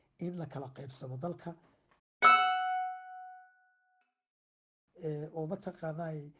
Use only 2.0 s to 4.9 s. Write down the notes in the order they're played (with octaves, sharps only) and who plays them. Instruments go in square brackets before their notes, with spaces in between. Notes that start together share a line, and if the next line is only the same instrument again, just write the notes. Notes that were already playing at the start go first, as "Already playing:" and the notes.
[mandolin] F#5 E6